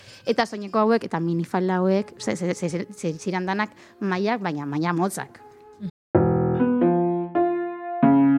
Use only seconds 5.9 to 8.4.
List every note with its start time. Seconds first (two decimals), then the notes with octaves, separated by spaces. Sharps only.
6.15 E1
6.60 B3
6.81 F3
7.35 F4
8.03 C#3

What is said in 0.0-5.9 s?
Eta soineko hauek eta minifalda hauek, ziran danak mailak, baina maila motzak.